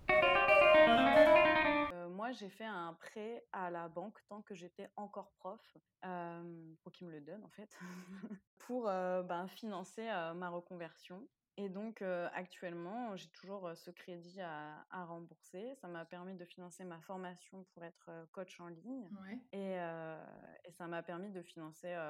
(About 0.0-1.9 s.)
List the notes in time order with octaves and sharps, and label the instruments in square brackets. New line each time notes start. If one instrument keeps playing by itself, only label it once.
[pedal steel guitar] F#4 [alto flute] D#5
[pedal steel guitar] F4 [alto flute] C#5
[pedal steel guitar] G4
[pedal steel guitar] G4 [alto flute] D#5
[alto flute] D5
[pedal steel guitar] F4 [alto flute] D#5
[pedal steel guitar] D#4
[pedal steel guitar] A#3 [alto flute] F5
[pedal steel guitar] C4
C#4
[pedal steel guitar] D4 [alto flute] D#5
[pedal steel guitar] E4 [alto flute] D#5
[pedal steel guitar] F4
D#4
D#4
D4